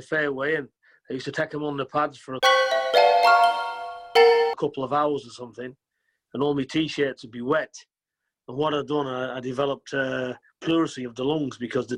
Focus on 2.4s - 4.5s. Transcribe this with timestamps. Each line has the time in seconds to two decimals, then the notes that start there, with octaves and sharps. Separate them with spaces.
2.43 C5 G5 C#6 F#6 B6 F#7
2.71 E5
2.94 B4 D5 F5 F#5 A5
3.23 F5 A#5 C#6 F6
3.44 G7
4.15 A#4 F#5 G5 A#5 A6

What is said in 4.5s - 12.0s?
couple of hours or something and all my t-shirts would be wet. And what I'd done, I, I developed uh, pleurisy of the lungs because the